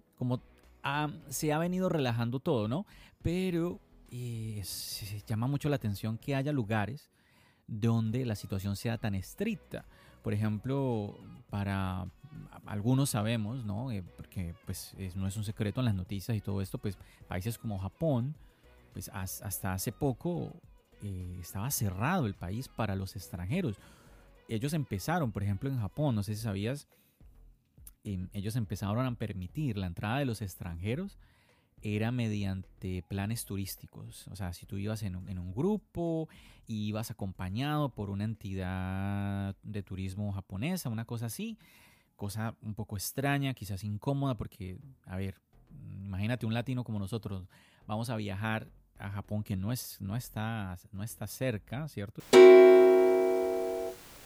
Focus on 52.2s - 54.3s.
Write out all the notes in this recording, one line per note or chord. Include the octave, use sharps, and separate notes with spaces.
C4 E4 F#4 A#4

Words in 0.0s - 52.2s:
como se ha venido relajando todo, ¿no? Pero y se llama mucho la atención que haya lugares donde la situación sea tan estricta. Por ejemplo, para algunos sabemos, ¿no? Eh, porque pues no es un secreto en las noticias y todo esto, pues países como Japón, pues hasta hace poco eh, estaba cerrado el país para los extranjeros. Ellos empezaron, por ejemplo, en Japón, no sé si sabías, em, ellos empezaron a permitir la entrada de los extranjeros era mediante planes turísticos. O sea, si tú ibas en un, grupo y ibas acompañado por una entidad de turismo japonesa, una cosa así, cosa un poco extraña, quizás incómoda, porque, a ver, imagínate un latino como nosotros, vamos a viajar a Japón que no, es, no, está, no está cerca, ¿cierto?